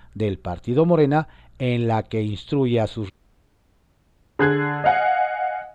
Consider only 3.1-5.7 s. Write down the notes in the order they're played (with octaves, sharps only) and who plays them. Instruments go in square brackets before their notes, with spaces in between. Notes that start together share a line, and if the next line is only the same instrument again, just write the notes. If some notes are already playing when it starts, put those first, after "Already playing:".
[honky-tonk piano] D3 G#4 F#6 G#6
D#5 F5 F#5 G#5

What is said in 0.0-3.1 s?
del partido Morena en la que instruye a sus